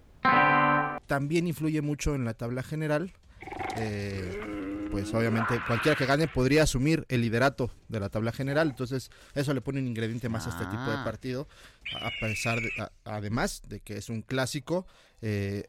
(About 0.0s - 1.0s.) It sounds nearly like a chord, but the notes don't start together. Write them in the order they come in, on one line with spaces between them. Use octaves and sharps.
C4 B3 D3 G4